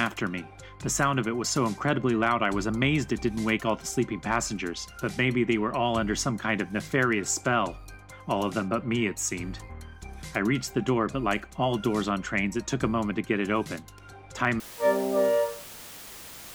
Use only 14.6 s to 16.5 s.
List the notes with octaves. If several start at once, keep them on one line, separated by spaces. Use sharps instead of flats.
C3 G3 A#4 D5
A#4 D5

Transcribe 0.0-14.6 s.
after me. The sound of it was so incredibly loud I was amazed it didn't wake all the sleeping passengers, but maybe they were all under some kind of nefarious spell. All of them but me, it seemed. I reached the door, but like all doors on trains, it took a moment to get it open. Time